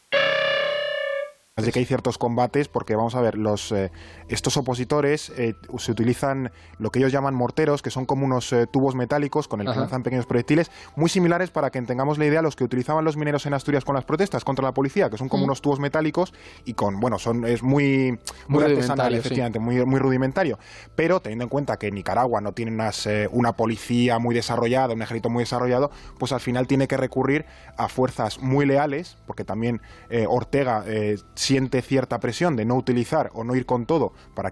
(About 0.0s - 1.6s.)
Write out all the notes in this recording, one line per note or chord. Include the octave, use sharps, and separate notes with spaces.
C#5 D5